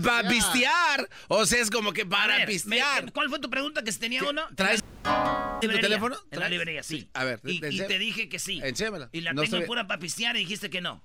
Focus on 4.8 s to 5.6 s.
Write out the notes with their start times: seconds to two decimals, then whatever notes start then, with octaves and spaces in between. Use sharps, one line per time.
5.05 C3 G#3 B3 D4 G#4
5.25 C#4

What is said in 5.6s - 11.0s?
en la tu teléfono? En la ¿Traes? librería, sí. Sí, a ver, Y, te y te dije que sí. Enséñamela. Y la No tengo pura para pistear y dijiste que no.